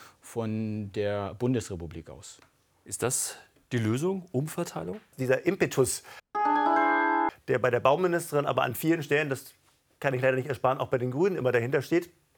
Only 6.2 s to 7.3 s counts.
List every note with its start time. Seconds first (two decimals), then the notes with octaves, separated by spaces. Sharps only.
6.35 G#4
6.45 D4
6.55 G#5
6.66 E4
6.76 C5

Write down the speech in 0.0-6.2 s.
von der Bundesrepublik aus. Ist das die Lösung, Umverteilung? Dieser Impetus,